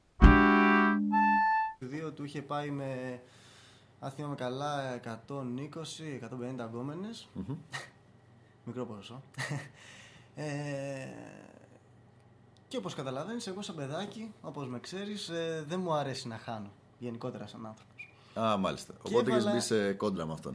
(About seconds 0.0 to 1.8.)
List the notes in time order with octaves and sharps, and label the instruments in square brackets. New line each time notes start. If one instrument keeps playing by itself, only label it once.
[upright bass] G#3 D4 [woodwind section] E4 F#4 G4
[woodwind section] A5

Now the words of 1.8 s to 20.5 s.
22 του είχε πάει με, αν θυμάμαι καλά, 120-150 αγκόμενες. Μικρό ποσό. Ε, και όπως καταλαβαίνεις, εγώ σαν παιδάκι, όπως με ξέρεις, ε, δεν μου αρέσει να χάνω. Γενικότερα σαν άνθρωπος. Α, μάλιστα. Και Οπότε έχει έβαλα- μπει σε κόντρα με αυτόν.